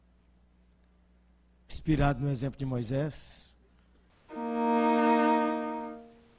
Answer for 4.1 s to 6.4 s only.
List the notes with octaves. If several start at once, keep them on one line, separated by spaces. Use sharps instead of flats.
A#3 D#4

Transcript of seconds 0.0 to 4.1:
Inspirado no exemplo de Moisés,